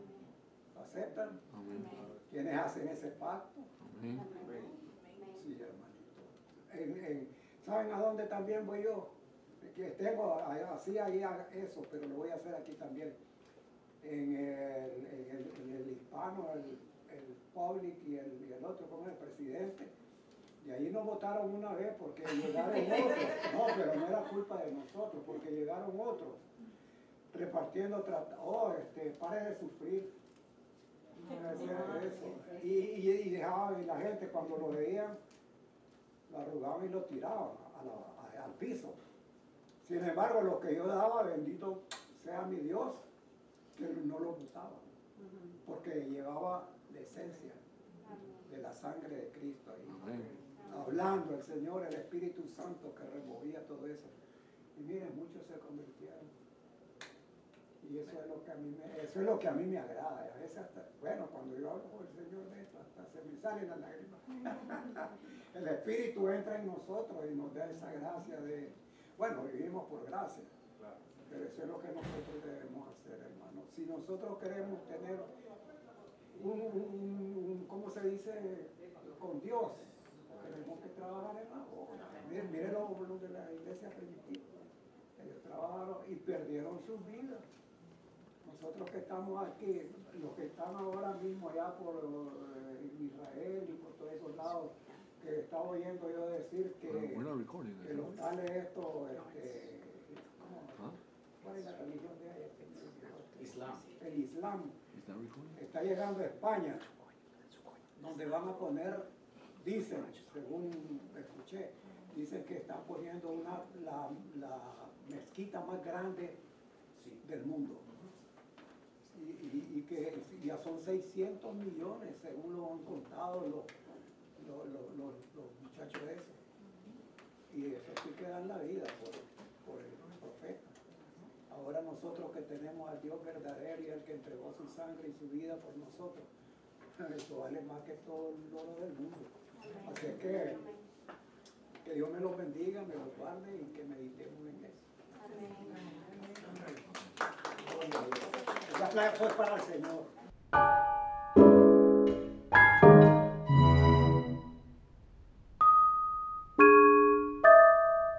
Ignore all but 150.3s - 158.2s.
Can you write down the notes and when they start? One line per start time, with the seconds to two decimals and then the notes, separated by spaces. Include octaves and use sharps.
150.53 D5 G#5 A5 D6 F#6
151.36 G#3 C#4 E4 B4 D5
152.52 G#5 A5 B5 G#6 C7
152.82 D#3 G#3 C#5 F5 A#5 D6
153.49 E2 C#3 B5
155.61 D#6
156.58 D4 G#4 C#6 F6 G#6 D#7
157.44 D#5 E5 D6 D#6 G6 A6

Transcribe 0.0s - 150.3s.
¿Lo aceptan? Amén. ¿Quiénes hacen ese pacto? Amén. Sí, hermanito. En- en- ¿Saben a dónde también voy yo? Que tengo así ahí eso, pero lo voy a hacer aquí también. En el, en el- en el hispano, el, el public y el, y el otro, como el presidente. Y ahí nos votaron una vez porque llegaron otros. No, pero no era culpa de nosotros, porque llegaron otros repartiendo tratados. Oh, este, pare de sufrir. Eso. Y, y, y dejaban, y la gente cuando lo veían, lo arrugaban y lo tiraban a la- a- al piso. Sin embargo, lo que yo daba, bendito sea mi Dios, que no lo gustaban, porque llevaba la esencia de la sangre de Cristo ahí. Amén. Hablando el Señor, el Espíritu Santo que removía todo eso. Y miren, muchos se convirtieron. Y eso es lo que a mí me, eso es lo que a mí me agrada. Y a veces hasta, bueno, cuando yo hablo con el Señor de esto, hasta se me salen las lágrimas. el Espíritu entra en nosotros y nos da esa gracia de, bueno, vivimos por gracia. Pero eso es lo que nosotros debemos hacer, hermano. Si nosotros queremos tener un, un- un- ¿cómo se dice? Con Dios, tenemos que trabajar en la obra. Miren, miren los, los de la iglesia primitiva. Ellos trabajaron y perdieron sus vidas. Nosotros que estamos aquí, los que están ahora mismo allá por eh, Israel y por todos esos lados, que estaba oyendo yo decir que, que los tales estos, este, ¿cómo? Huh? ¿cuál es la religión de ellos? Islam. El Islam Is that recording? está llegando a España, donde van a poner, dicen, según escuché, dicen que están poniendo una, la, la mezquita más grande del mundo. Y, y- y que ya son 600 millones, según lo han contado los, los, los- los- los muchachos esos. Y eso sí que dan la vida por, el profeta. Ahora nosotros que tenemos al Dios verdadero y el que entregó su sangre y su vida por nosotros, eso vale más que todo el oro del mundo. Así es que, que Dios me los bendiga, me los guarde y que meditemos en eso. Gloria a Dios. Esa clase fue para el Señor.